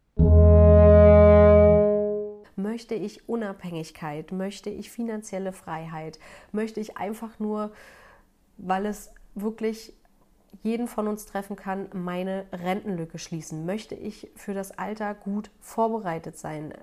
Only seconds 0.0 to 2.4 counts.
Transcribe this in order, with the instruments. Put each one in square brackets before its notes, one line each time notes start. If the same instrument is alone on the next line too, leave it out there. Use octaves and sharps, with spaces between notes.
[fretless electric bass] E2 [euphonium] G#3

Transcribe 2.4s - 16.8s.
Möchte ich Unabhängigkeit? Möchte ich finanzielle Freiheit? Möchte ich einfach nur, weil es wirklich jeden von uns treffen kann, meine Rentenlücke schließen? Möchte ich für das Alter gut vorbereitet sein?